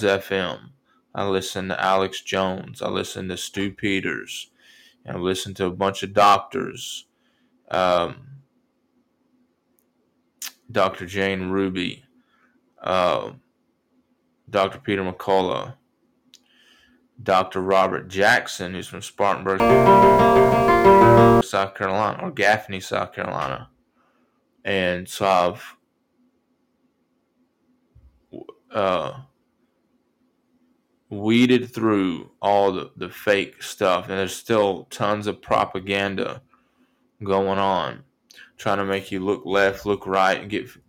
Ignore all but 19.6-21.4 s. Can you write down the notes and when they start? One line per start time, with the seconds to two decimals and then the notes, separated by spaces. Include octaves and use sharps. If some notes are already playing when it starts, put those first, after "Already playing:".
Already playing: A#3 D4 F4
19.69 C3
19.86 G3
20.02 C3
20.19 A#3
20.36 C3
20.52 A#3
20.68 F4
20.84 G3
21.01 A#2
21.17 A#3